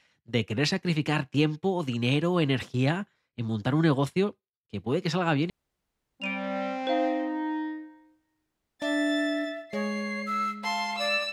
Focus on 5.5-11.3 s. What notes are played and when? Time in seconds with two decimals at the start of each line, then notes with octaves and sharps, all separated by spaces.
6.22 G3 C4 D7 D#7 F7
6.87 D#4 C5 F5
8.82 D4 E5 A6
9.73 G#3 C#5 C7
10.27 E6
10.64 F5 A5 C6
10.99 D5 E6